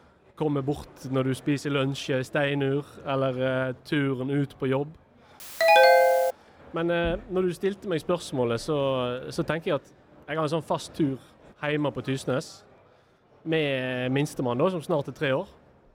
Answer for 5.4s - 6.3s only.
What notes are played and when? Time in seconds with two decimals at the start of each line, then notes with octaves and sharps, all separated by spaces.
5.61 E5
5.68 G#5
5.76 C5
5.83 F5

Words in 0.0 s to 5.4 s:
kommer bort når du spiser lunsj i steinur, eller eh, turen ut på jobb.